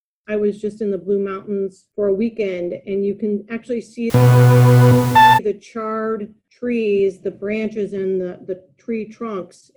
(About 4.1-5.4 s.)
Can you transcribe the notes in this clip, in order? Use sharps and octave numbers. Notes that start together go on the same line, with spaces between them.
B2
A5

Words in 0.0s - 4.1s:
I was just in the Blue Mountains for a weekend, and you can actually see